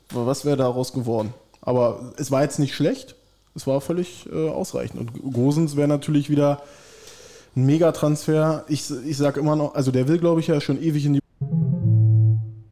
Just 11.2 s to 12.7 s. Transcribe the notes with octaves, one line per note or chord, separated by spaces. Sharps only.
C#3
E3
C3
F3
A2